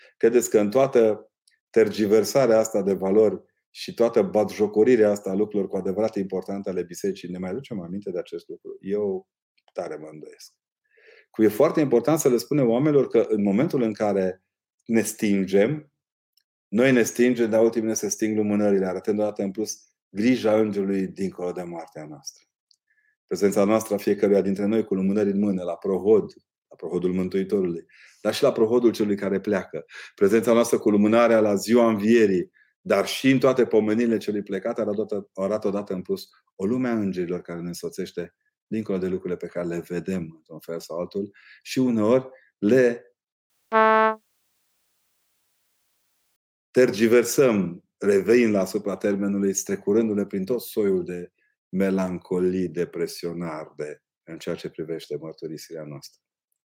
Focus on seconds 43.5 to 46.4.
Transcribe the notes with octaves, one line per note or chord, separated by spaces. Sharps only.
A3